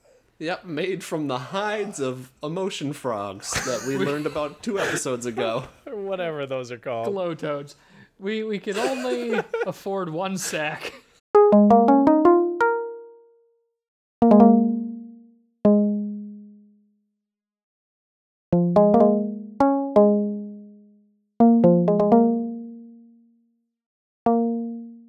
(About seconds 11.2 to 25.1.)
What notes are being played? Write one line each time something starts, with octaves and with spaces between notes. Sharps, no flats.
G#4
G#3
A#3
C#4
D#4
F4
A#4
A#3
G#3
A#3
G#3
F3
G#3
A#3
G#3
C#4
G#3
A#3
F3
G#3
G#3
A#3
A#3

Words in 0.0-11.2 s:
Yep, made from the hides of emotion frogs that we learned about two episodes ago. Whatever those are called. glow toads. We we could only afford one sack,